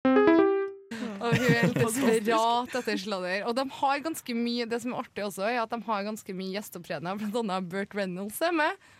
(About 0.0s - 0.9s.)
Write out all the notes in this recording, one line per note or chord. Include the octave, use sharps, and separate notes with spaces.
C4
G#4
E4
G4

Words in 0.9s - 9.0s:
Og hun er helt desperat etter sladder. Og de har ganske mye Det som er artig også, er at de har ganske mye gjesteopptredener. Blant annet Burt Reynolds er med.